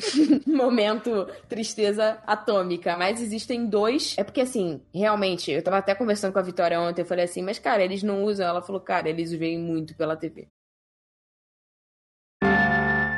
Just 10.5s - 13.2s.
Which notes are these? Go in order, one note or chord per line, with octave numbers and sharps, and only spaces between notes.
D2 G3 A4 F5 A6